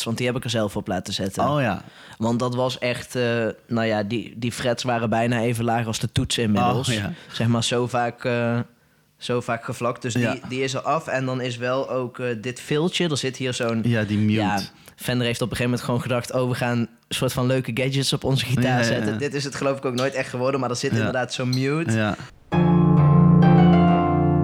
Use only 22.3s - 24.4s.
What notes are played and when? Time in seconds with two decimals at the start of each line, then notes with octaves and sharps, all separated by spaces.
22.52 F2 D3 F3 G#5
22.97 F2 D3 F3
23.42 F2 D3 F3 G5
23.58 F#5
23.73 F5
23.88 F2 D3 F3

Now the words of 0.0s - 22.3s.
Want die heb ik er zelf op laten zetten. Oh ja. Want dat was echt, eh, nou ja, die, die frets waren bijna even laag als de toetsen inmiddels. Oh, ja. Zeg maar zo vaak, eh, zo vaak gevlakt. Dus Ja. die, die is er af. En dan is wel ook eh, dit filtje. Er zit hier zo'n... Ja, die mute. Ja, Fender heeft op een gegeven moment gewoon gedacht... oh, we gaan een soort van leuke gadgets op onze gitaar Ja, zetten. Dit is het geloof ik ook nooit echt geworden. Maar er zit inderdaad zo'n mute.